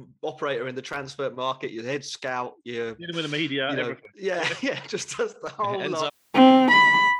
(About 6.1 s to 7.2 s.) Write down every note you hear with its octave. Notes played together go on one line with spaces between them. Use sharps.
C4
B5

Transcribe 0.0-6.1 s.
operator in the transfer market, your head scout, your dealing with the media, you know, yeah, yeah, just does the whole ends lot.